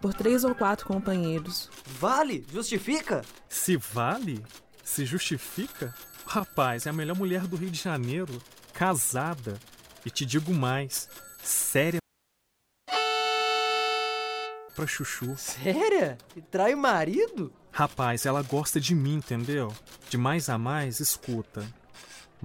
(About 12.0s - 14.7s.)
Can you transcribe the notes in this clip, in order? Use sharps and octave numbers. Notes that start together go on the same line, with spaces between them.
A4 F#5